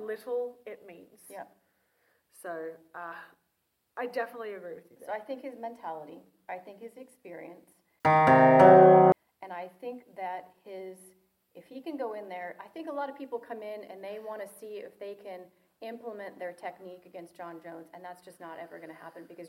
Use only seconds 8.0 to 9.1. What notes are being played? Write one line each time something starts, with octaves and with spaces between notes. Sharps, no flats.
D#3
C3
F#3